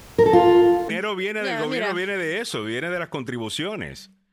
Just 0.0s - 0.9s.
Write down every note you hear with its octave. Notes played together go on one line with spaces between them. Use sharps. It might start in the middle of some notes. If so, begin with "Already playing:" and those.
A#4
A4
F4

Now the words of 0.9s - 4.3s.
dinero viene del gobierno, mira. viene de eso, viene de las contribuciones.